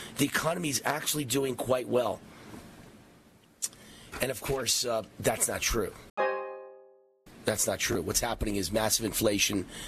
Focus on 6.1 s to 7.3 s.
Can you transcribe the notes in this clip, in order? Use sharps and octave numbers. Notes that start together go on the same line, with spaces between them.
G4 C5 C#5 D#5 G#5 D#6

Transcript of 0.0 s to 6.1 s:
the economy is actually doing quite well. And of course, uh, that's not true.